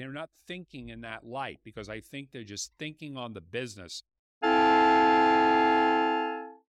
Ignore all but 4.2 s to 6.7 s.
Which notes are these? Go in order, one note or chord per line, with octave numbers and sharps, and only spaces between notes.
C4 E4 A4 F5 G#5 A5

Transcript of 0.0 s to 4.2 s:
they're not thinking in that light because I think they're just thinking on the business